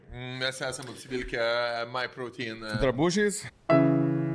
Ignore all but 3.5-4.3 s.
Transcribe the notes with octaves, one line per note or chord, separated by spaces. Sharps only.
C#3 E3 E5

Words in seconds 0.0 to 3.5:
Mm, Mes esame apsivilkę MyProtein. e, Drabužiais.